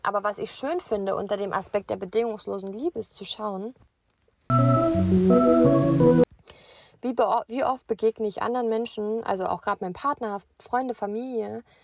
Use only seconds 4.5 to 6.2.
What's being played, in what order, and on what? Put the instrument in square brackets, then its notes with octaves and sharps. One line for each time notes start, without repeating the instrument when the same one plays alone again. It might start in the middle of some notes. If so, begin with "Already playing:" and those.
Already playing: [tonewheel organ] B2 E5
C#4
E4
F#2
F#3
B3 E5
E4
C#3 C#5
E3
B3 B4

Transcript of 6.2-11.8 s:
wie, wie oft begegne ich anderen Menschen, also auch gerade meinem Partner, Freunde, Familie,